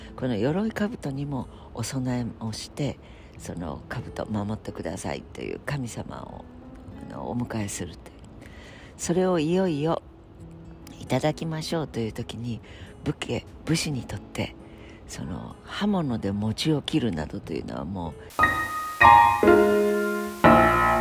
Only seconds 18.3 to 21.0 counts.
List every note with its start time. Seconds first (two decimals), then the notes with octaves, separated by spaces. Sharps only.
18.39 D#6 A#6
19.01 G#5 A#5 C6 D6 A#6 D#7
19.43 G#3 F4
20.44 A#1 F4 E6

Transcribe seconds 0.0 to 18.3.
この鎧兜にもお供えをしてその兜守ってくださいという神様をあのお迎えするという。それをいよいよいただきましょうという時に武家武士にとってその刃物で餅を切るなどというのはもう